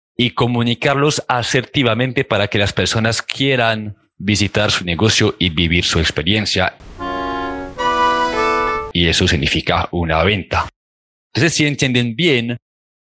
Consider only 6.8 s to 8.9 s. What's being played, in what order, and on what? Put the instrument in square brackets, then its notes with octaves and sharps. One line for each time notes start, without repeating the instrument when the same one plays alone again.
[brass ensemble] F#2 C#4 [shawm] F4
[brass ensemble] B3 E4 B4 [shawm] D5 [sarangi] B5
[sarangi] A4 [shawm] D5